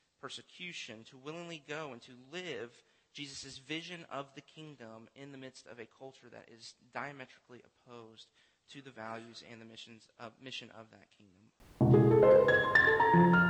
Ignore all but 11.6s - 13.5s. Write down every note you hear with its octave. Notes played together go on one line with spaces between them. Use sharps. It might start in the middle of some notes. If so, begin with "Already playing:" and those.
E1
G#4
A4
C5
B4
G#6
C6
A6
A4
A#5
F3
F6